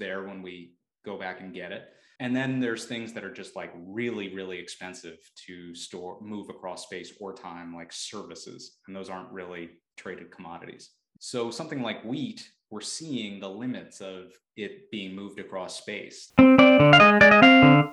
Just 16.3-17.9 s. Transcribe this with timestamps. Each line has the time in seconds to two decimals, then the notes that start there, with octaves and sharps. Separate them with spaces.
16.39 C4
16.58 C4 D5
16.80 D3
16.93 F5
17.00 G#3 D#5
17.21 G#3 D5
17.31 D#5
17.42 C4 F5
17.62 D3